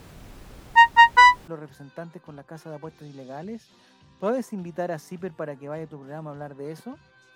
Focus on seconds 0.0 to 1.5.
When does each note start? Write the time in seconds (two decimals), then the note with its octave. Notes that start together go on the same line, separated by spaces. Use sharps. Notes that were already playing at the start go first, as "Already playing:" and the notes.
0.76 A#5
0.97 A#5
1.17 B5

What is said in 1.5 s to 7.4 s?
los representantes con la casa de apuestas ilegales? ¿Puedes invitar a Zipper para que vaya a tu programa a hablar de eso?